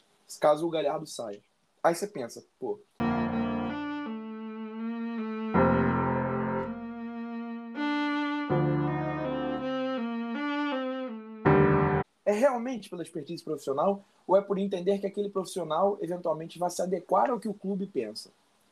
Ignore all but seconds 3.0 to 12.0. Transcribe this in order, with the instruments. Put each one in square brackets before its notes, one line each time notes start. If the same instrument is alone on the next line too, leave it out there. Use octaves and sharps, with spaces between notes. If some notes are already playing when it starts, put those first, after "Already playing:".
Already playing: [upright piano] G1 F2 D3 [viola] A#3
[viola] A#3
D4
A3
A#3
A3
[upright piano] F1 F2 C3 [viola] A#3
[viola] A3
A3
A#3
D4
[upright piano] D2 D3 F3 [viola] D4
[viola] D#4
C4
C4
A#3
D4
C4
A3
[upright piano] F1 D#2 D3 G3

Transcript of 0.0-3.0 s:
caso o Galhardo saia. Aí você pensa, pô,